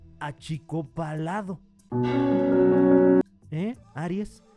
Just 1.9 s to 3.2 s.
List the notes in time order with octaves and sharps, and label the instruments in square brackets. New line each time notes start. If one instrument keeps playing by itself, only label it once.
[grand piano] B2
C#4
F#3
F#3
C#4
F#3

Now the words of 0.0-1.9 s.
achicopalado,